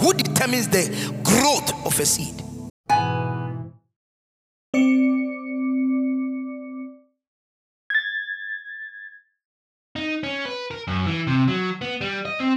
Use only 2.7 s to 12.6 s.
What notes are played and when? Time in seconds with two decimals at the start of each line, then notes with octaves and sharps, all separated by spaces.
2.89 G#2 B2 E3 B3 G#5
4.74 C4 D5 D6 C#7
7.90 G#6 A6
9.96 D#4
10.23 C#4
10.45 B4
10.71 A#4
10.88 F#2
11.06 E3
11.27 C3
11.48 F#3
11.81 B3
12.01 G3
12.25 D#5
12.40 C4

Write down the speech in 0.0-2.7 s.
Who determines the growth of a seed?